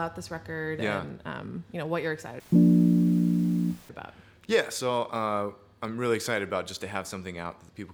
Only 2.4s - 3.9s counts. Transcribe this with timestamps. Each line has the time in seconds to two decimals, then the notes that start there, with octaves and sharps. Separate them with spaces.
2.52 F3 A#3 D4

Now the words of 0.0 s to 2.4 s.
out this record Yeah. and, um, you know, what you're excited